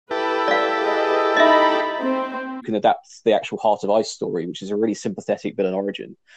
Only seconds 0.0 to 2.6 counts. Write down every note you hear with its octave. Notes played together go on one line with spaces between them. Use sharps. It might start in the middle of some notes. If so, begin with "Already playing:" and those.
E4 G4 A4 B4
D5 F5
G#4 B4 D#5
D#4 D#5 E5 B5
C4 C5